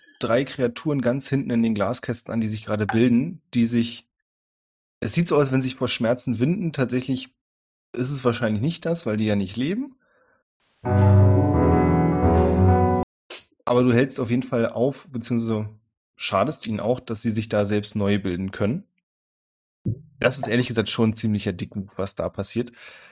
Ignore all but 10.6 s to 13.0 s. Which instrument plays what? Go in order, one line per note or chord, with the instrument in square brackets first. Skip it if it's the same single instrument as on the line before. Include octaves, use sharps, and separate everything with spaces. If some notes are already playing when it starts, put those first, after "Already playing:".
[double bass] G2 [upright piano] B2
[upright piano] B2
C#3
D3
[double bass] E2 [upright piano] E3
[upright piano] F#3
E3
E3
[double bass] E2 [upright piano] F#3
[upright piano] F#3
[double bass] F#2
[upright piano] B3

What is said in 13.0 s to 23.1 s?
Aber du hältst auf jeden Fall auf, beziehungsweise schadest ihnen auch, dass sie sich da selbst neu bilden können. Das ist ehrlich gesagt schon ziemlich erdickend, was da passiert.